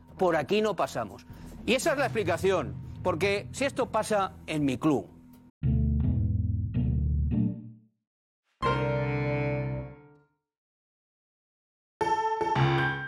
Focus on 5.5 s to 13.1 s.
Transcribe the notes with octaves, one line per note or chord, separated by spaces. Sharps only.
D2 B2 A3
A1 E2 G#2 B2
D1 D2 B2 A#3
A#2 F#3 A3 D4
C2 D3 A#4 C5 D5 C6
A4
A4
C#2
G6